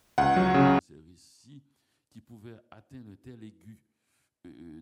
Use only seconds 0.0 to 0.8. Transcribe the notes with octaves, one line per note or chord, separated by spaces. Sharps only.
C#2 F#5
F#3
C#3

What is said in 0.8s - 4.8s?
ses récits, qui pouvait atteindre tel aigu euh,